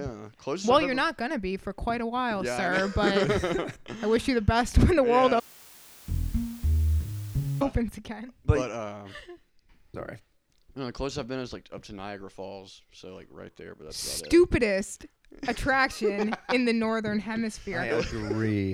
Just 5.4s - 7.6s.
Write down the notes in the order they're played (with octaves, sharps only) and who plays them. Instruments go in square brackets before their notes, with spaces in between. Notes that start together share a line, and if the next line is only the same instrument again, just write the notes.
[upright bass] E1
A#3
D#2
G#2
C#3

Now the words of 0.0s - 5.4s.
Yeah, closest. Well, I've you're ever- not gonna be for quite a while, Yeah, I sir. know. But I wish you the best when the world Yeah.